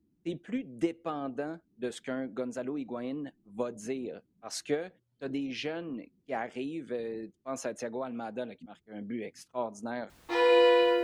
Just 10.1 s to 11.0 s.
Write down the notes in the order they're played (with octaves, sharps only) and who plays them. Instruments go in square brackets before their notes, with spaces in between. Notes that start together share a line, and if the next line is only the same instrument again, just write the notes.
[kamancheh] F4 B4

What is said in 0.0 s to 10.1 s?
Tu es plus dépendant de ce qu'un Gonzalo Higuain va dire parce que tu as des jeunes qui arrivent, euh, tu penses à Thiago Almada qui marque un but extraordinaire